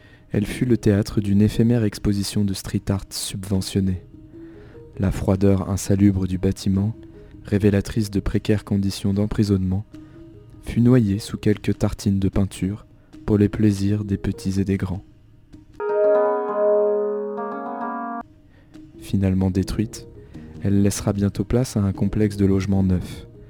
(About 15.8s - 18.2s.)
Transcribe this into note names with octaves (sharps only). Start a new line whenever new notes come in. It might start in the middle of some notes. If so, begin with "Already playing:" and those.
Already playing: G#4 A#4
D#4
C#4
B3
C#4
G#3
A#3
C#4
B3
A#3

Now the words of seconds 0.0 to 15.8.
elle fut le théâtre d'une éphémère exposition de street art subventionnée. La froideur insalubre du bâtiment, révélatrice de précaires conditions d'emprisonnement, fut noyée sous quelques tartines de peinture pour les plaisirs des petits et des grands.